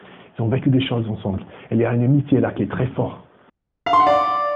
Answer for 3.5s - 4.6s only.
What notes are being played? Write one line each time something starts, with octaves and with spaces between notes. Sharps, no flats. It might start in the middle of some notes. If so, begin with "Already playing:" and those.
F5
C6
F#5
D5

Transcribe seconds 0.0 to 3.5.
Ils ont vécu des choses ensemble. Et il y a une amitié là qui est très forte.